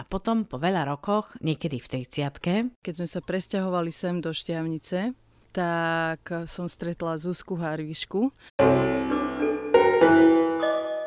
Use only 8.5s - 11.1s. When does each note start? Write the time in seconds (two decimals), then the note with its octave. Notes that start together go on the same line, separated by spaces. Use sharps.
8.59 C2 F#4 A4 C#5
9.10 D4 B4 D6
9.40 D4 A4
9.74 F#4 A#4 G5
10.01 E3 B4
10.60 D#5 D6 D#6